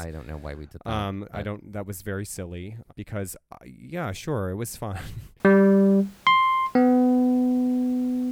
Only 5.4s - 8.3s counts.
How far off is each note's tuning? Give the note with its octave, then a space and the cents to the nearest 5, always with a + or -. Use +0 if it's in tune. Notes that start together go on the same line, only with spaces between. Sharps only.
G3 +0
C6 +5
B3 +25